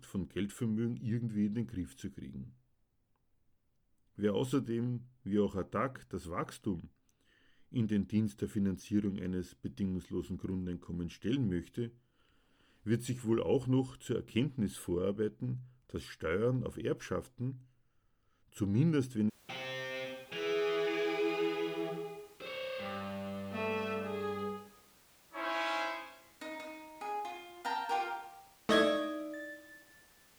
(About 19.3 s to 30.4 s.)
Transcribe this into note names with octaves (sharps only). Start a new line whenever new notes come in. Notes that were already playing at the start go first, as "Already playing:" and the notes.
C4 G4
E3 G#4
C5 C#5
G2
A3 E5
G#4
C#4 D#4 E4 C5 C#5 G#5
D#4
D#4
G#4
F4
F5 G5 A5 A#5
F4 G4 A#4
A3 D#4 E4 D5 D#5 G#6
A6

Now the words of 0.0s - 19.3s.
von Geldvermögen irgendwie in den Griff zu kriegen. Wer außerdem, wie auch Attac, das Wachstum in den Dienst der Finanzierung eines bedingungslosen Grundeinkommens stellen möchte, wird sich wohl auch noch zur Erkenntnis vorarbeiten, dass Steuern auf Erbschaften, zumindest wenn